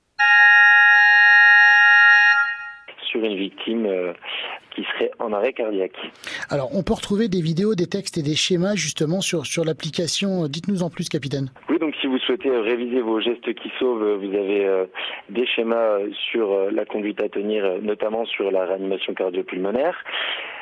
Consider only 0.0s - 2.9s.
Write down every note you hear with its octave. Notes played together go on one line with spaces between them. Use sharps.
G#5 F6 A#6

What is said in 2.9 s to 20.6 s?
sur une victime qui serait en arrêt cardiaque. Alors on peut retrouver des vidéos, des textes et des schémas justement sur, sur l'application. Dites-nous en plus capitaine. Oui, si vous souhaitez euh, réviser vos gestes qui sauvent, euh, vous avez euh, des schémas sur la conduite à tenir, notamment sur la réanimation cardio-pulmonaire.